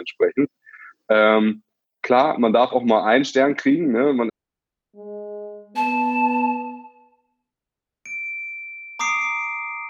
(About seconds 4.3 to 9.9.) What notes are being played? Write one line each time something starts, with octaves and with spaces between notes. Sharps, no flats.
G#3
B3 A5
D7
A#5 D6 D#6 C7 D7